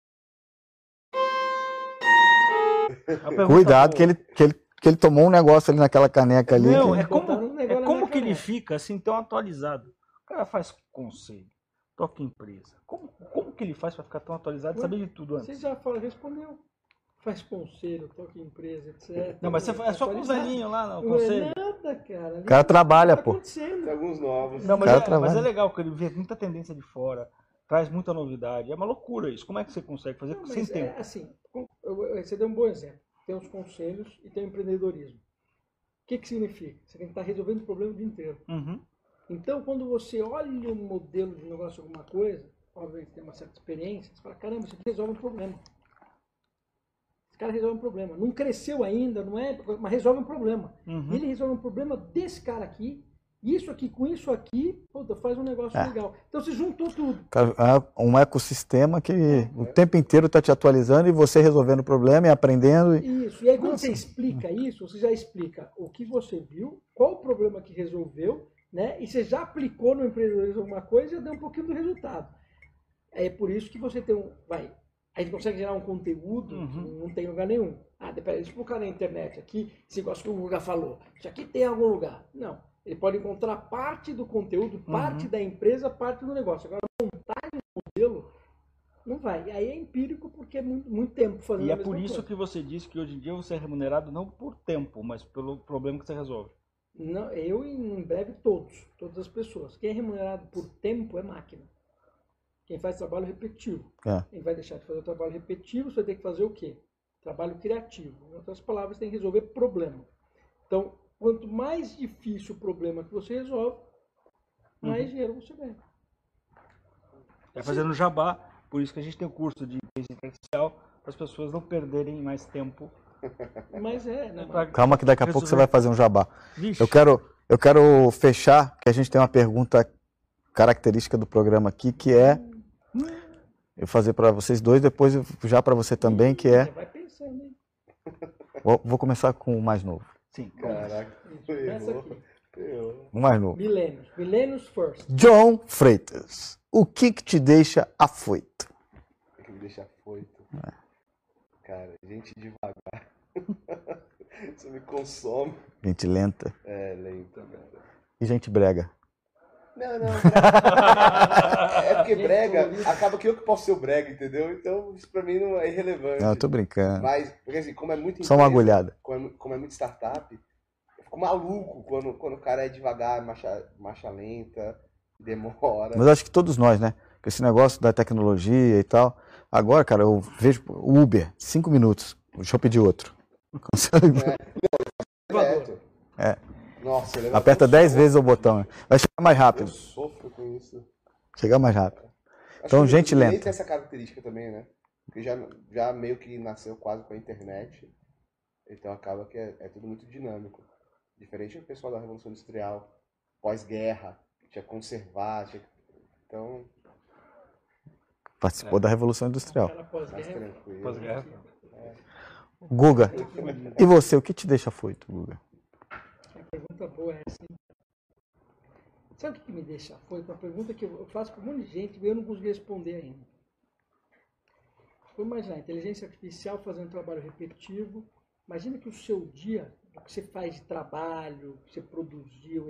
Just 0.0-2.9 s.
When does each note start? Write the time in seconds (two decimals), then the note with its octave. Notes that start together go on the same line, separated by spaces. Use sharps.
1.14 C5
2.02 A#5
2.50 G#4 A4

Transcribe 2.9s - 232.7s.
pergunta cuidado boa. que ele, que, ele, que ele tomou um negócio ali naquela caneca ali. Não, que- é como, um é como que ele fica assim tão atualizado. O cara faz conselho, toca empresa. Como, como que ele faz para ficar tão atualizado e saber de tudo Você antes? já falou, respondeu. faz conselho, toca em empresa, etc. Não, mas você é só com os velhinhos lá no Não é conselho. Nada, cara. O cara trabalha, tá pô. Tem alguns novos. Não, mas Cara é, trabalha. mas é legal, porque ele vê muita tendência de fora, traz muita novidade. É uma loucura isso. Como é que você consegue fazer Não, sem mas tempo? é assim, você deu um bom exemplo. Tem os conselhos e tem o empreendedorismo. O que, que significa? Você tem que estar resolvendo o problema o dia inteiro. Uhum. Então, quando você olha um modelo de negócio, alguma coisa, obviamente tem uma certa experiência, você fala, caramba, isso aqui resolve um problema. Esse cara resolve um problema. Não cresceu ainda, não é, mas resolve um problema. Uhum. Ele resolve um problema desse cara aqui, isso aqui com isso aqui, puta, faz um negócio É. legal. Então você juntou tudo. Cara, é um ecossistema que o tempo inteiro está te atualizando e você resolvendo o problema e aprendendo. e- Isso. E aí quando você explica isso, você já explica o que você viu, qual o problema que resolveu, né? E você já aplicou no empreendedorismo alguma coisa e já deu um pouquinho do resultado. É por isso que você tem um. Vai. A gente consegue gerar um conteúdo que não tem em lugar nenhum. Ah, depende, deixa eu colocar na internet aqui, esse negócio que o Guga falou. Isso aqui tem em algum lugar. Não. Ele pode encontrar parte do conteúdo, parte da empresa, parte do negócio. Agora, montagem do modelo, não vai. E aí é empírico porque é muito, muito tempo fazendo E é por isso coisa. que você disse que hoje em dia você é remunerado não por tempo, mas pelo problema que você resolve. Não, eu e em breve todos, todas as pessoas. Quem é remunerado por tempo é máquina. Quem faz trabalho repetitivo. É. Quem vai deixar de fazer o trabalho repetitivo, você vai ter que fazer o quê? Trabalho criativo. Em outras palavras, tem que resolver problema. Então, quanto mais difícil o problema que você resolve, mais dinheiro você ganha. É fazendo jabá, por isso que a gente tem o curso de inteligência artificial, para as pessoas não perderem mais tempo. Mas é, né? pra- Calma que daqui a pouco você vai fazer um jabá. Vixe, Eu quero, eu quero fechar, que a gente tem uma pergunta característica do programa aqui, que é eu fazer para vocês dois, depois já para você também, que é Você vai pensando, hein? vou, vou começar com o mais novo. sim. Caraca, errou. O mais novo. Milênios. Milênios first. John Freitas, o que que te deixa afoito? Tem que me deixar foito. Cara, gente devagar. Isso me consome. Gente lenta É, lento, cara. e gente brega. Não, não. É porque brega, acaba que eu que posso ser o brega, entendeu? Então isso pra mim não é irrelevante. Não, eu tô brincando. Mas, porque assim, como é muito Só uma agulhada. Como é, como é muito startup, eu fico maluco quando, quando o cara é devagar, marcha, marcha lenta, demora. Mas acho que todos nós, né? Com esse negócio da tecnologia e tal. Agora, cara, eu vejo o Uber, cinco minutos. Deixa eu pedir outro. Direto. É. Nossa, ele Aperta dez vezes o botão. né? Vai chegar mais Eu rápido. sofro com isso. Chegar mais rápido. Acho Então, gente lenta. tem essa característica também, né? Porque já, já meio que nasceu quase com a internet. Então acaba que é, é tudo muito dinâmico. Diferente do pessoal da Revolução Industrial, pós-guerra, que tinha que conservar, tinha que... Então, Participou da Revolução Industrial. Pós-guerra. tranquilo. Pós-guerra. Guga, e você, o que te deixa afoito, Guga? Pergunta boa essa, hein? Sabe o que me deixa? Foi uma pergunta que eu faço para um monte de gente e eu não consegui responder ainda. Vamos imaginar, inteligência artificial fazendo trabalho repetitivo. Imagina que o seu dia, o que você faz de trabalho, o que você produziu,